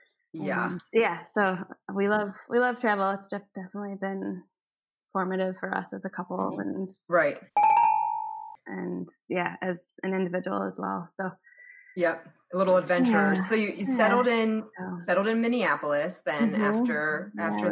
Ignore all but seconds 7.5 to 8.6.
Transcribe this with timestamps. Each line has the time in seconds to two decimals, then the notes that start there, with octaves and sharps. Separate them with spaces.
7.57 G#5
7.63 A5
7.70 G#5
7.77 A#5
7.83 A5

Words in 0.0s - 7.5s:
Yeah. Um, yeah so we love we love travel it's def- definitely been formative for us as a couple Mm-hmm. and Right.